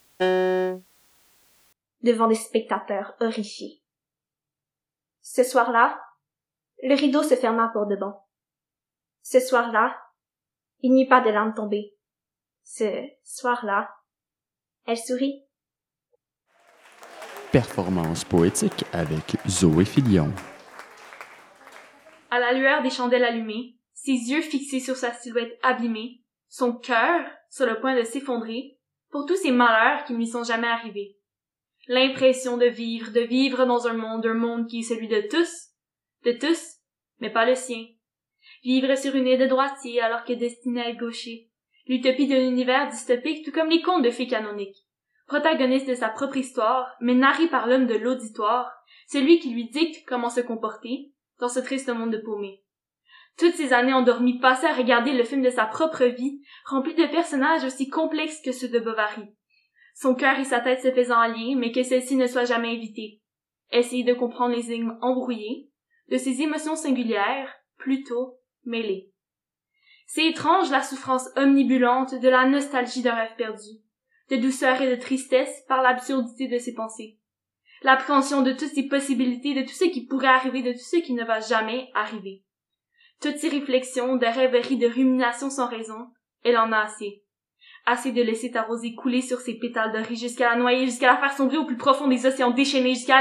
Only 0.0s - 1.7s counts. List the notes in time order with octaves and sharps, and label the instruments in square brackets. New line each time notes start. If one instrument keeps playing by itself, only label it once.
[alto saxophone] F#3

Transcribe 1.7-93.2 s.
devant des spectateurs horrifiés. Ce soir-là, le rideau se ferma pour de bon. Ce soir-là, il n'y eut pas de larmes tombées. Ce soir-là, elle sourit. Performance poétique avec Zoé Filion. À la lueur des chandelles allumées, ses yeux fixés sur sa silhouette abîmée, son cœur sur le point de s'effondrer pour tous ces malheurs qui ne lui sont jamais arrivés. L'impression de vivre, de vivre dans un monde, un monde qui est celui de tous, de tous, mais pas le sien. Vivre sur une île de droitier alors que destiné à être gaucher. L'utopie d'un univers dystopique tout comme les contes de fées canoniques. Protagoniste de sa propre histoire, mais narré par l'homme de l'auditoire, celui qui lui dicte comment se comporter dans ce triste monde de paumés. Toutes ces années endormies passées à regarder le film de sa propre vie, rempli de personnages aussi complexes que ceux de Bovary. Son cœur et sa tête se faisant allier, mais que celle-ci ne soit jamais évitée. Essayer de comprendre les énigmes embrouillées, de ses émotions singulières, plutôt mêlées. C'est étrange la souffrance omnibulante de la nostalgie d'un rêve perdu, de douceur et de tristesse par l'absurdité de ses pensées. L'appréhension de toutes ces possibilités, de tout ce qui pourrait arriver, de tout ce qui ne va jamais arriver. Toutes ces réflexions, de rêveries, de ruminations sans raison, elle en a assez. Assez de laisser ta rosée couler sur ses pétales de riz jusqu'à la noyer, jusqu'à la faire sombrer au plus profond des océans déchaînés, jusqu'à